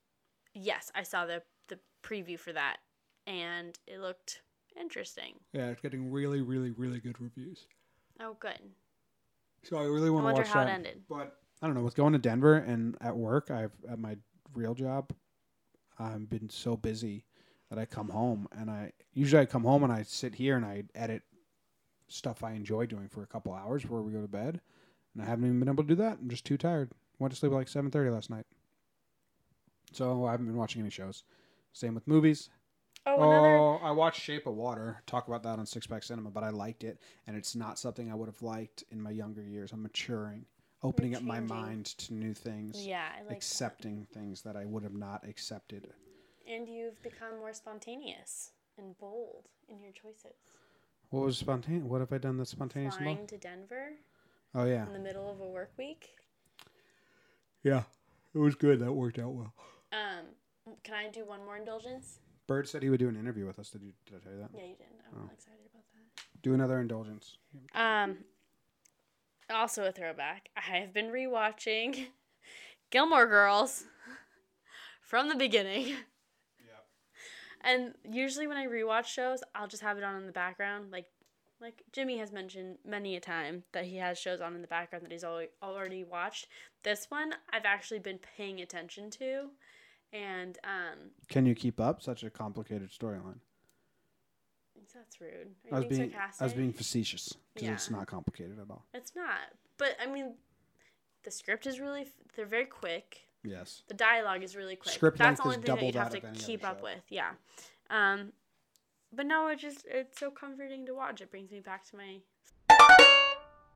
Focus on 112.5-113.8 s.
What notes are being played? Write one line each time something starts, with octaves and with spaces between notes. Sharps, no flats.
A5
D6
F#5
C#5